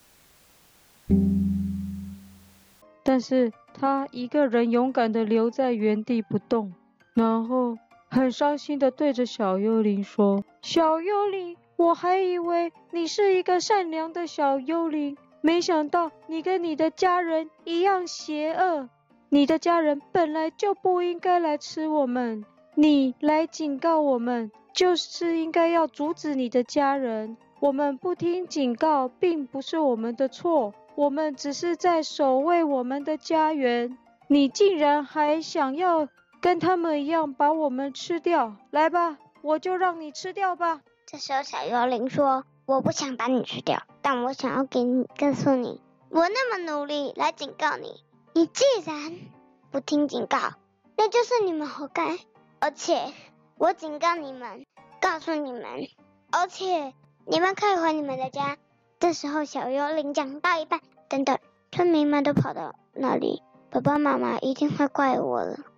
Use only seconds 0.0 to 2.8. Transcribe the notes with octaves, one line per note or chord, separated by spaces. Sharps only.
F2 G3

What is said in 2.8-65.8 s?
但是她一个人勇敢的留在原地不动，然后很伤心的对着小幽灵说：“小幽灵。”我还以为你是一个善良的小幽灵，没想到你跟你的家人一样邪恶。你的家人本来就不应该来吃我们，你来警告我们，就是应该要阻止你的家人。我们不听警告，并不是我们的错，我们只是在守卫我们的家园。你竟然还想要跟他们一样把我们吃掉？来吧，我就让你吃掉吧。这时候，小幽灵说：“我不想把你吃掉，但我想要给你告诉你，我那么努力来警告你，你既然不听警告，那就是你们活该。而且我警告你们，告诉你们，而且你们可以回你们的家。”这时候，小幽灵讲到一半，等等，村民们都跑到那里，爸爸妈妈一定会怪我了，